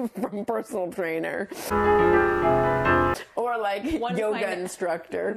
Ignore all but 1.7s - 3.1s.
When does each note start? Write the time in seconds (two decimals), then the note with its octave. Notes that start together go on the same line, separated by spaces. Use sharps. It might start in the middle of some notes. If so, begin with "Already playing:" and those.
Already playing: F2 G#3 B4
1.84 G#4
1.99 F3
2.13 G4
2.42 C3 G#4
2.63 B4
2.85 F2 C5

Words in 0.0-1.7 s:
from personal trainer